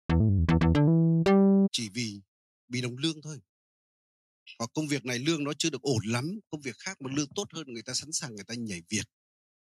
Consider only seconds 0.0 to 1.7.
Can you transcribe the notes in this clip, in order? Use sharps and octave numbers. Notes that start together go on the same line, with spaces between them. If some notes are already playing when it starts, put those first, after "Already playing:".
E2
A2
G2
E2
E2
E2
D3
E3
G3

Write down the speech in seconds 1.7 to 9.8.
chỉ vì vì đồng lương thôi hoặc công việc này lương nó chưa được ổn lắm, công việc khác mà lương tốt hơn, người ta sẵn sàng người ta nhảy việc.